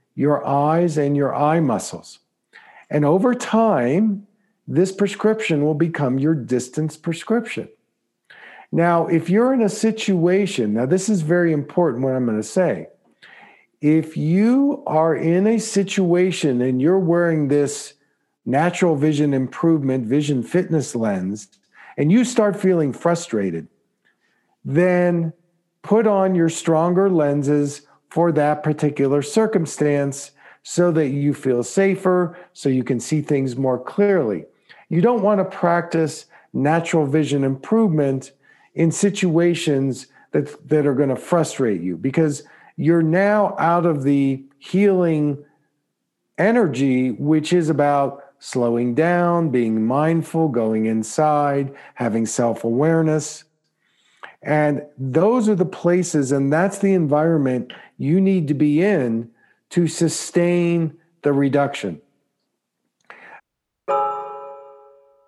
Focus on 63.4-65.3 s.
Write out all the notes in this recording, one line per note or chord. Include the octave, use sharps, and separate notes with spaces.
G#4 A4 C#5 G#5 B5 E6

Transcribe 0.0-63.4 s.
your eyes and your eye muscles. And over time, this prescription will become your distance prescription. Now, if you're in a situation, now this is very important what I'm going to say. If you are in a situation and you're wearing this natural vision improvement, vision fitness lens, and you start feeling frustrated, then put on your stronger lenses for that particular circumstance so that you feel safer, so you can see things more clearly. You don't want to practice natural vision improvement in situations that, that are going to frustrate you because you're now out of the healing energy, which is about slowing down, being mindful, going inside, having self awareness. And those are the places, and that's the environment you need to be in to sustain the reduction.